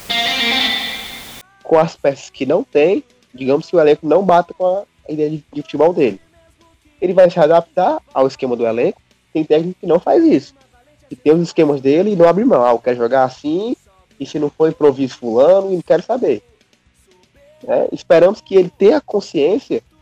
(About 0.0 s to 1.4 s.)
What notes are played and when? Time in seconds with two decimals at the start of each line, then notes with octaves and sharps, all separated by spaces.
0.11 A#3
0.27 C4
0.41 A#3
0.51 C4
0.60 A3